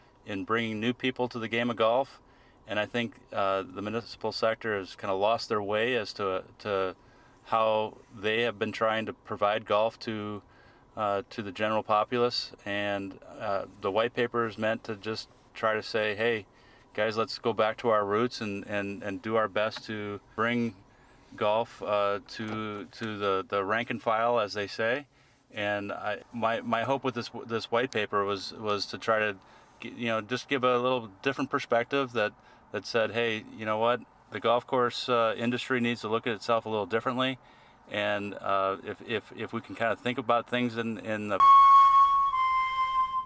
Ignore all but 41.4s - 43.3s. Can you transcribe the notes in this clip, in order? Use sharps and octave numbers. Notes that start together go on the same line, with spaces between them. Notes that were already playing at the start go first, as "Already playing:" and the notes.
Already playing: C#6
C#6
C6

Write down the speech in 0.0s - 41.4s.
in bringing new people to the game of golf, and I think uh, the municipal sector has kind of lost their way as to to how they have been trying to provide golf to uh, to the general populace, and uh, the white paper is meant to just try to say, hey, guys, let's go back to our roots and, and, and do our best to bring golf uh, to to the, the rank and file, as they say. And I, my my hope with this this white paper was was to try to, you know, just give a little different perspective that that said, hey, you know what, the golf course uh, industry needs to look at itself a little differently. And uh, if, if, if we can kind of think about things in, in the